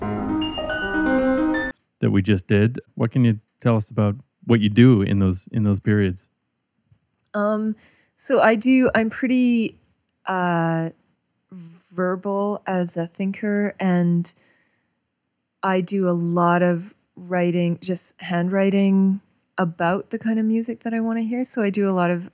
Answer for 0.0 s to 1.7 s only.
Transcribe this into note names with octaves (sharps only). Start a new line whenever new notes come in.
G#2
F2
D#4
F7
D#5
F#6
G3
D#4
C4
C4
D#4
A6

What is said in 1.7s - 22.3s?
that we just did? What can you tell us about what you do in those in those periods? Um, so I do. I'm pretty uh, verbal as a thinker, and I do a lot of writing, just handwriting about the kind of music that I want to hear. So I do a lot of.